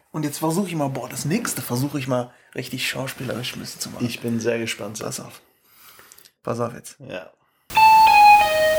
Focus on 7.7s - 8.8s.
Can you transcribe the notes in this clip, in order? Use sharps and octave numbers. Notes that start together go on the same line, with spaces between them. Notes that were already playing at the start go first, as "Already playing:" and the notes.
A5
G#5
D#5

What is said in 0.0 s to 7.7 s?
Und jetzt versuche ich mal, boah, das nächste versuche ich mal richtig schauspielerisch ein bisschen zu machen. Ich bin sehr gespannt. Pass auf. Pass auf jetzt. Ja.